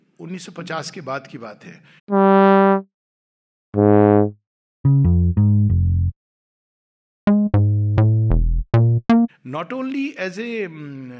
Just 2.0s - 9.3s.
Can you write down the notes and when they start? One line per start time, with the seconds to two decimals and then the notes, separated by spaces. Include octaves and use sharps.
2.11 G3
3.76 G#2
4.85 C#3
5.04 F2
5.37 G#2
5.70 F1
7.27 G#3
7.54 G#2
7.98 A2
8.30 E1
8.74 A#2
9.09 A#3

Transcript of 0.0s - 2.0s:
1950 के बाद की बात है।